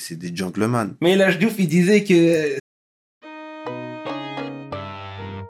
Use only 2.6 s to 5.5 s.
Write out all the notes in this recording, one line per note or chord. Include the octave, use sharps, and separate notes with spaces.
D#4 D#5
B2 B4
C#3 D4 E4 G#4 C#5
A#3 B3 C#4
G2 D5 E5
F1 A#4